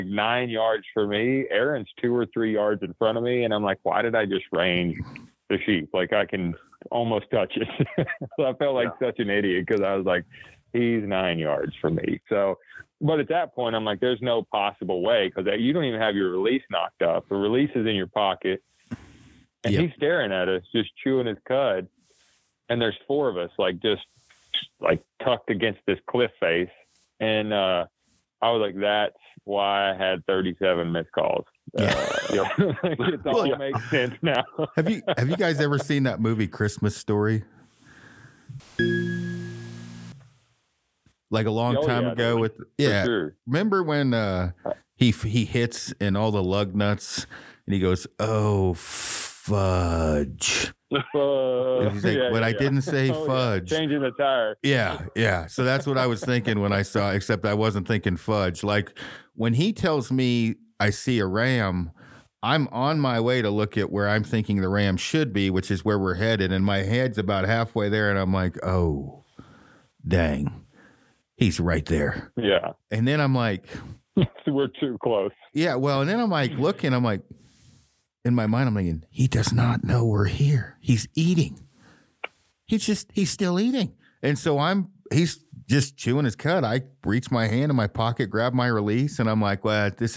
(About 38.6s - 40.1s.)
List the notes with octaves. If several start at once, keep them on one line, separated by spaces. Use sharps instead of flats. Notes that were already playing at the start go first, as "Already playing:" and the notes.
A#2 F3 G#6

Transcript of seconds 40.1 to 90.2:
Like a long oh, time yeah, ago with yeah. Sure. Remember when uh, he he hits and all the lug nuts and he goes, "Oh fudge." Uh, he's like, yeah, but yeah, I didn't say oh, fudge. Changing the tire. Yeah, yeah. So that's what I was thinking when I saw, except I wasn't thinking fudge. Like when he tells me I see a ram, I'm on my way to look at where I'm thinking the ram should be, which is where we're headed. And my head's about halfway there, and I'm like, oh, dang, he's right there. Yeah. And then I'm like, we're too close. Yeah. Well, and then I'm like looking, I'm like, in my mind, I'm thinking, he does not know we're here. He's eating. He's just, he's still eating. And so I'm, he's just chewing his cud. I reach my hand in my pocket, grab my release, and I'm like, well, this